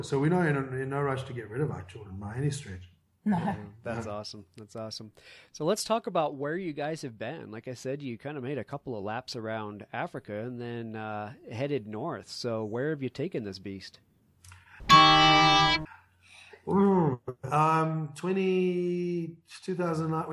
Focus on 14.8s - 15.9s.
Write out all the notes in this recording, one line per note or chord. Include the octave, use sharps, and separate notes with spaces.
D#3 E4 G4 C#6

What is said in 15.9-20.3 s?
Ooh, um, 20, 2009.